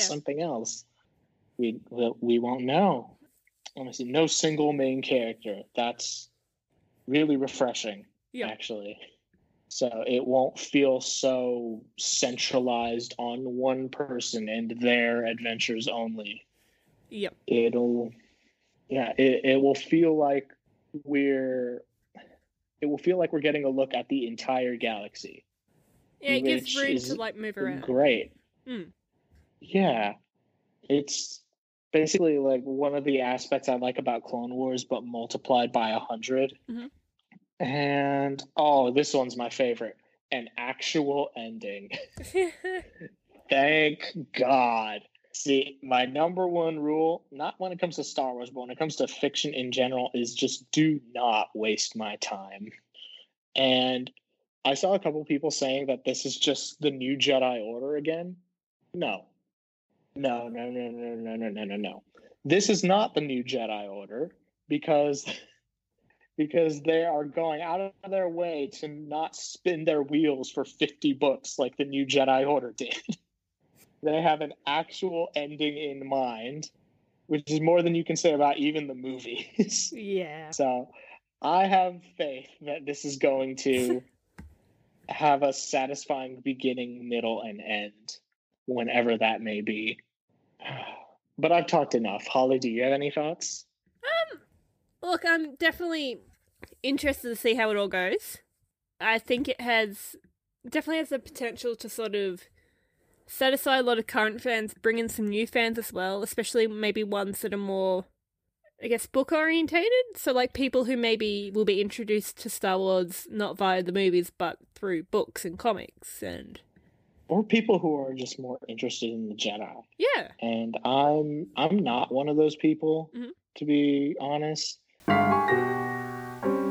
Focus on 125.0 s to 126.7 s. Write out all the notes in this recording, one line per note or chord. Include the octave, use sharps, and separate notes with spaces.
G1 G#3 F5 B6
G4 G#5 C#6
B2 F#4 G4 A#6
G3 C4 C#4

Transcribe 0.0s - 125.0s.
something else. We we, we won't know. Let me see. No single main character. That's really refreshing. Yeah. Actually. So it won't feel so centralized on one person and their adventures only. yep. It'll yeah, it, it will feel like we're it will feel like we're getting a look at the entire galaxy. Yeah, it gives room to like move around. Great. Mm. Yeah. It's basically like one of the aspects I like about Clone Wars, but multiplied by a 100 Mhm. And oh, this one's my favorite an actual ending. Thank God. See, my number one rule, not when it comes to Star Wars, but when it comes to fiction in general, is just do not waste my time. And I saw a couple people saying that this is just the new Jedi Order again. No. No, no, no, no, no, no, no, no, no. This is not the new Jedi Order because because they are going out of their way to not spin their wheels for 50 books like the new Jedi Order did. they have an actual ending in mind, which is more than you can say about even the movies. yeah. so I have faith that this is going to have a satisfying beginning, middle, and end, whenever that may be. But I've talked enough. Holly, do you have any thoughts? Um, look, I'm definitely interested to see how it all goes. I think it has definitely has the potential to sort of satisfy a lot of current fans, bring in some new fans as well, especially maybe ones that are more, I guess, book orientated. So, like people who maybe will be introduced to Star Wars not via the movies but through books and comics. And Or people who are just more interested in the Jedi. yeah, and I'm I'm not one of those people Mhm. to be honest.